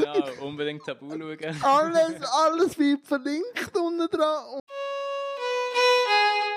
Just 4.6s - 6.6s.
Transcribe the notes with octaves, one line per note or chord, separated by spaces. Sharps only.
C#5
B4
B4
G#4